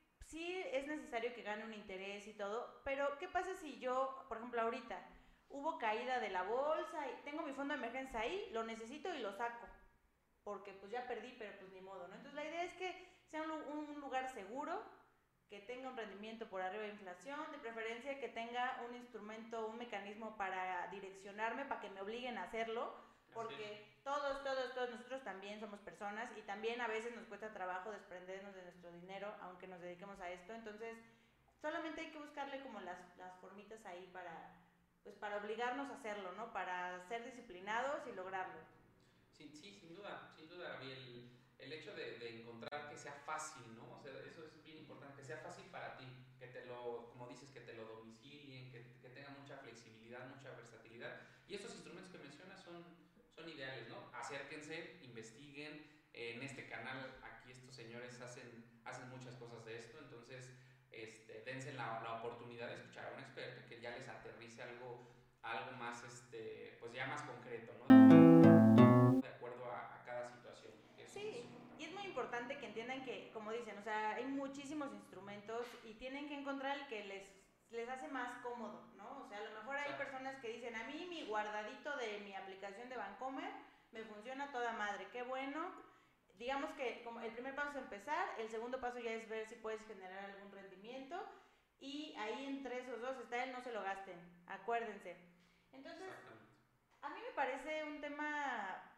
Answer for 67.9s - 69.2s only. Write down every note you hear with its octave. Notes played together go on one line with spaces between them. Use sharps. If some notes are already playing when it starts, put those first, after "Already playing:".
Already playing: A2 C4
E3
A2
B2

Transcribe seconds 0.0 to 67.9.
sí es necesario que gane un interés y todo, pero ¿qué pasa si yo, por ejemplo, ahorita hubo caída de la bolsa y tengo mi fondo de emergencia ahí, lo necesito y lo saco? Porque pues ya perdí, pero pues ni modo, ¿no? Entonces la idea es que sea un, un lugar seguro, que tenga un rendimiento por arriba de inflación, de preferencia que tenga un instrumento, un mecanismo para direccionarme, para que me obliguen a hacerlo, porque todos, todos, todos nosotros también somos personas y también a veces nos cuesta trabajo desprendernos de nuestro dinero, aunque nos dediquemos a esto, entonces solamente hay que buscarle como las, las formitas ahí para, pues para obligarnos a hacerlo, ¿no? Para ser disciplinados y lograrlo. Sí, sí sin duda, sin duda, El, el hecho de, encontrar que sea fácil, ¿no? O sea, eso es bien importante, que sea fácil para ti, que te lo, como dices, que te lo domicilien, que, que tenga mucha flexibilidad, mucha versatilidad. Y estos instrumentos que mencionas son, son ideales, ¿no? Acérquense, investiguen. En este canal, aquí estos señores hacen, hacen muchas cosas de esto, entonces este, dense la, la, oportunidad de escuchar a un experto que ya les aterrice algo, algo más, este, pues ya más concreto, ¿no?